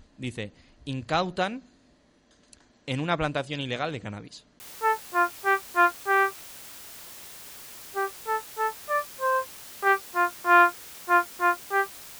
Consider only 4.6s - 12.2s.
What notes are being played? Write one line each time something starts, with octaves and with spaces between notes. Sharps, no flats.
A4
F4
G4
F4
G4
G4
A4
A4
D5
C5
G4
F4
F4
F4
F4
G4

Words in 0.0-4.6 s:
Dice, incautan en una plantación ilegal de cannabis.